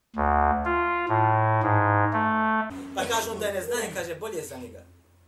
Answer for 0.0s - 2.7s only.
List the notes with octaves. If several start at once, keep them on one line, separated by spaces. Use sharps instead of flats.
D2
F4
A2
G#2
A3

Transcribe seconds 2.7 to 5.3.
Pa kažu da je neznanje, kaže, bolje za njega.